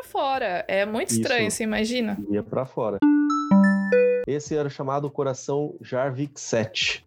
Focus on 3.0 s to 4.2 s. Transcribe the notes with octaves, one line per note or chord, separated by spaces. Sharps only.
D4
E6
G3
A6
B4